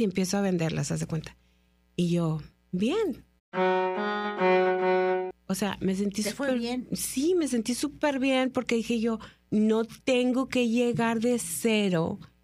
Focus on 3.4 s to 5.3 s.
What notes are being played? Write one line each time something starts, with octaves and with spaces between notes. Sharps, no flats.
F#3
G#3
F#3
F#3